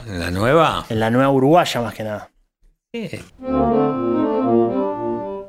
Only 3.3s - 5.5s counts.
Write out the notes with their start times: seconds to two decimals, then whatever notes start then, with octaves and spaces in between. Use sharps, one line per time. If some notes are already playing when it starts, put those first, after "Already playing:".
3.41 D2 C4
3.55 A#3
3.67 D3 A3 C4
3.91 A#2
4.11 A3 D#4
4.21 D4
4.30 C4
4.41 A#2 A#3
4.54 A#3
4.66 G3 C4
4.77 D4
4.91 A#2
5.15 G3